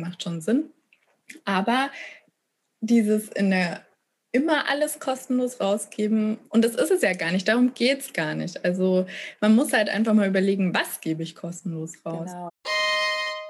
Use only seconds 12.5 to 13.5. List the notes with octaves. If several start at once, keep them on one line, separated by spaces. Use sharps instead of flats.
D#5 C6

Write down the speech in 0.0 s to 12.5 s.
macht schon Sinn. Aber dieses in der immer alles kostenlos rausgeben. Und das ist es ja gar nicht. Darum geht es gar nicht. Also man muss halt einfach mal überlegen, was gebe ich kostenlos raus? Genau.